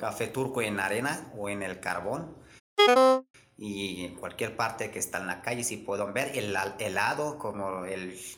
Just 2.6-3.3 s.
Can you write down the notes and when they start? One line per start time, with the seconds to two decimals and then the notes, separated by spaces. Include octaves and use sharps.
2.79 G#4
2.87 B3
2.96 C4